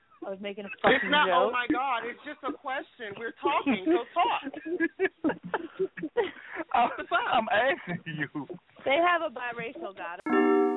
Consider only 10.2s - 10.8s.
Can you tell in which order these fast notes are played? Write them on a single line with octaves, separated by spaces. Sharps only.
D#4 B3 G4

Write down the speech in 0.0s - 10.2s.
I was making a It's fucking not. Oh my God! It's just a question. We're talking, so talk. I'm, I'm asking you. They have a biracial god.